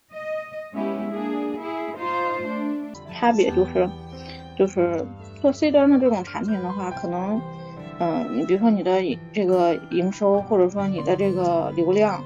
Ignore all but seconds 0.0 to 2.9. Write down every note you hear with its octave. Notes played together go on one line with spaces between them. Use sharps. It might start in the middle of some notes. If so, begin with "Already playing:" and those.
D#5
G#3 B3 C#4 E4 G4
A#3 D4 G#4
E4 G#4
D#4 F4 C5
A3 D4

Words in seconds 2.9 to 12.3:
差别就是，就是 做 C 端的这种产品的话，可能，嗯，你比如说你的这个营收，或者说你的这个流量，